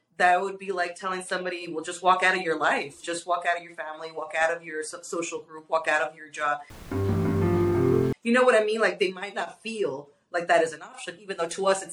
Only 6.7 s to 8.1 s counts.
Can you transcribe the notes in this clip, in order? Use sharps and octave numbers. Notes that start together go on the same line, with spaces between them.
G2
A1
G2
F3
F3
C3
A3